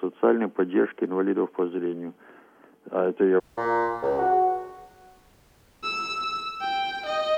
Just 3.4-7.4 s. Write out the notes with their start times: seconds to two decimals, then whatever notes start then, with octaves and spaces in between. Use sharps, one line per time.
3.57 A#2
4.02 C#2
4.18 F#4
5.84 E6
6.61 G5
7.06 D#5